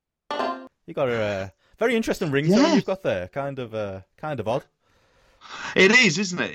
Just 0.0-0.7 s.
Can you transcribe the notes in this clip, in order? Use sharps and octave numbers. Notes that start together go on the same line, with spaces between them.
D4
C4 F4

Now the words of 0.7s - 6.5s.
You got a uh, very interesting ring yeah. you've got there. Kind of, uh, kind of odd. It is, isn't it?